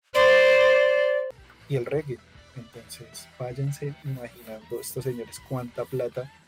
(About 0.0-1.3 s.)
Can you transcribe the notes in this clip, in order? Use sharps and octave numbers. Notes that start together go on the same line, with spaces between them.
C5 D5